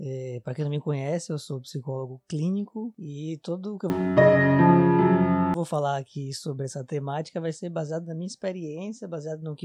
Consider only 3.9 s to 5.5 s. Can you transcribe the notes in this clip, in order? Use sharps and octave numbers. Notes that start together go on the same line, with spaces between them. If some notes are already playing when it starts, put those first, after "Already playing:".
Already playing: F#2
C#3 D#5
F3
F#2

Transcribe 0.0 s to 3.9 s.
É, para quem não me conhece, eu sou psicólogo clínico e tudo o que eu